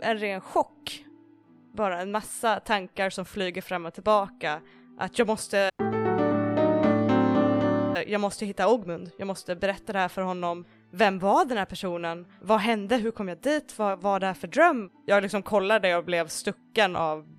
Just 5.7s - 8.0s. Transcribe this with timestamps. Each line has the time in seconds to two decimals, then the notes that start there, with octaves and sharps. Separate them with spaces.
5.79 A2 G4
5.92 A4
6.05 F#3 F#4
6.18 D4
6.31 A2 D4
6.57 F#3 D#4
6.83 A2 D4
7.08 F#3 C4
7.35 A2 D4
7.61 F#3 D4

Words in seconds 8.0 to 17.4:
jag måste hitta Ogmund, jag måste berätta det här för honom, vem var den här personen? Vad hände? Hur kom jag dit? Vad var det här för dröm? Jag liksom kollade och blev stucken av